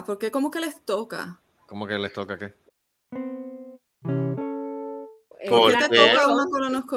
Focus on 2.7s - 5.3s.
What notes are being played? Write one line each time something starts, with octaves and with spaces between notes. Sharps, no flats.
B3 C4
C3 E3 C#4
C#4 A4 C#5